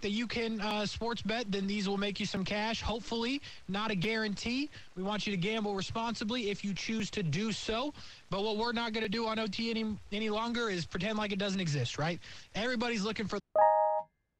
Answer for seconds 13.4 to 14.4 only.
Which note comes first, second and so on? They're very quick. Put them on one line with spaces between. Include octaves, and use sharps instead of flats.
D#5 G#5 A#5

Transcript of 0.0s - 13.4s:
that you can uh, sports bet, then these will make you some cash. Hopefully, not a guarantee. We want you to gamble responsibly if you choose to do so. But what we're not going to do on OT any any longer is pretend like it doesn't exist, right? Everybody's looking for